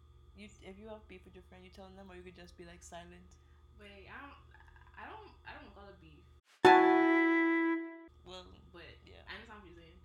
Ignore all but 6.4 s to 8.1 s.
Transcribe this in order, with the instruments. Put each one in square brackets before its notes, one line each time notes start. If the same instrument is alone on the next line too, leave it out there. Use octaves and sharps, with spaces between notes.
[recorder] E4 [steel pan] F#4 [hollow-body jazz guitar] G#5 A5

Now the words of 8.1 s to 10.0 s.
Well, But yeah. I understand what you're saying.